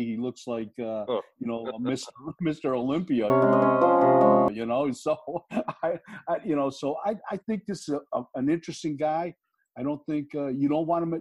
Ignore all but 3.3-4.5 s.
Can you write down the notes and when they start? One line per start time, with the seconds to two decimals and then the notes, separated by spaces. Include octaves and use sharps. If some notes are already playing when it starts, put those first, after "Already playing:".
Already playing: C3 C#4 C#5
3.42 G#3
3.53 D#5
3.62 C#4
3.81 F3 C5
4.01 C3 D#5
4.21 G#3 C#5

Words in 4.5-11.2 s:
You know, so I, I you know, so I, I think this is a, a, an interesting guy. I don't think uh, you don't want to.